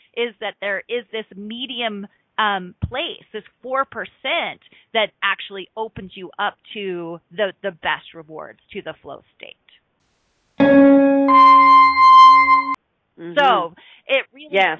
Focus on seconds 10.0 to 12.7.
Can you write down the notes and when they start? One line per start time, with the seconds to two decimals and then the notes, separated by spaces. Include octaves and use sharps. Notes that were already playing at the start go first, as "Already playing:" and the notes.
10.60 C#4
11.28 C6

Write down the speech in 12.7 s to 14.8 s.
Mm-hmm. So it really yes.